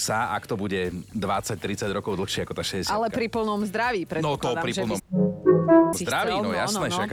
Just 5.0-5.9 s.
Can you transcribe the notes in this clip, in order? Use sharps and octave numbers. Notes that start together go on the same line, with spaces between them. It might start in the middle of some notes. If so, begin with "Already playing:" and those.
G#2 D#3 F#3
G#2 E3 D#4 F#4
E4